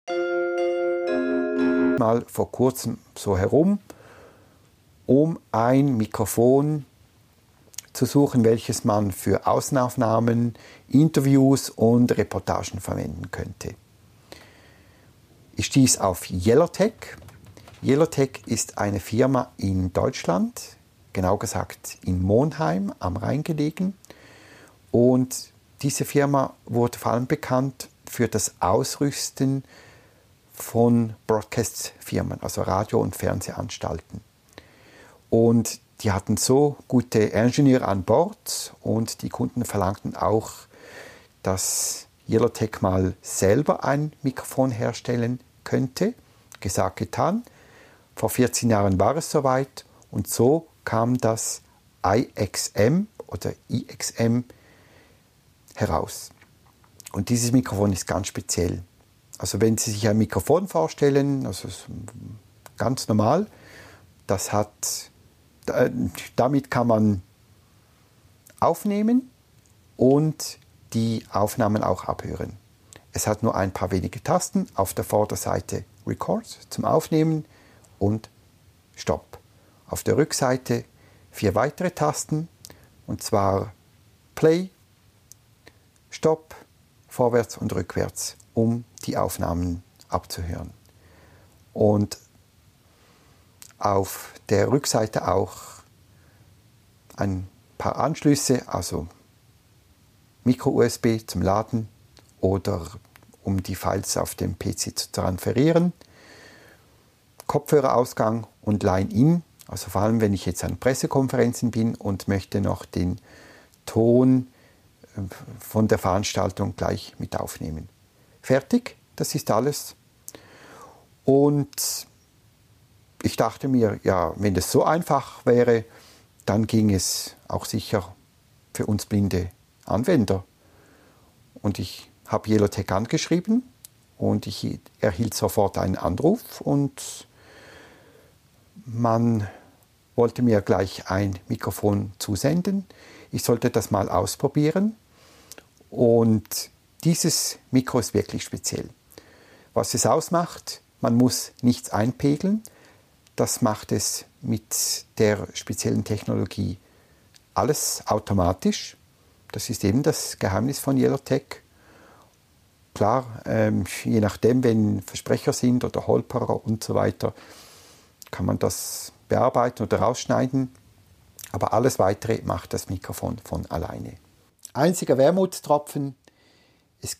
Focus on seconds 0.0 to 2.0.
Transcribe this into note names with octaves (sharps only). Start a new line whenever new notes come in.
F4 C5 F5
F4 C5 F5
C4 F4 G#4 D#5
C4 F4 G#4 D#5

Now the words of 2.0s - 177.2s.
mal vor kurzem so herum, um ein Mikrofon zu suchen, welches man für Außenaufnahmen, Interviews und Reportagen verwenden könnte. Ich stieß auf Yellowtech. Yellowtech ist eine Firma in Deutschland, genau gesagt in Monheim am Rhein gelegen. Und diese Firma wurde vor allem bekannt für das Ausrüsten von Broadcast-Firmen, also Radio- und Fernsehanstalten. Und die hatten so gute Ingenieure an Bord und die Kunden verlangten auch, dass Yellowtech mal selber ein Mikrofon herstellen könnte. Gesagt, getan. Vor 14 Jahren war es soweit und so kam das IXM oder IXM heraus. Und dieses Mikrofon ist ganz speziell. Also wenn Sie sich ein Mikrofon vorstellen, also ganz normal, das hat äh, damit kann man aufnehmen und die Aufnahmen auch abhören. Es hat nur ein paar wenige Tasten. Auf der Vorderseite Record zum Aufnehmen und Stop. Auf der Rückseite vier weitere Tasten und zwar Play, Stop, vorwärts und rückwärts, um die Aufnahmen abzuhören. Und auf der Rückseite auch ein paar Anschlüsse, also Micro-USB zum Laden oder um die Files auf dem PC zu transferieren. Kopfhörerausgang und Line-In, also vor allem wenn ich jetzt an Pressekonferenzen bin und möchte noch den Ton äh, von der Veranstaltung gleich mit aufnehmen. Fertig, das ist alles. Und ich dachte mir, ja, wenn das so einfach wäre, dann ging es auch sicher für uns blinde Anwender. Und ich habe Yellowtech angeschrieben und ich erhielt sofort einen Anruf und man wollte mir gleich ein Mikrofon zusenden. Ich sollte das mal ausprobieren und dieses Mikro ist wirklich speziell. Was es ausmacht, man muss nichts einpegeln, das macht es mit der speziellen Technologie alles automatisch. Das ist eben das Geheimnis von Yellowtech. Klar, ähm, je nachdem, wenn Versprecher sind oder Holperer und so weiter, kann man das bearbeiten oder rausschneiden. Aber alles weitere macht das Mikrofon von alleine. Einziger Wermutstropfen, es